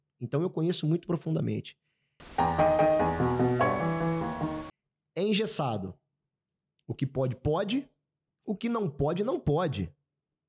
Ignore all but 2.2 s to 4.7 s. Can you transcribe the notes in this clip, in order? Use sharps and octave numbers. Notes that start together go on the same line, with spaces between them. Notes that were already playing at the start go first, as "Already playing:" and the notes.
E2 G5 A#5
D#3 D#5 G5
D#3 D#5 G5
E2
B2
B2
G2 C#5 E5
E3
E3
D#2
D#3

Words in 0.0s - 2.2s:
Então eu conheço muito profundamente.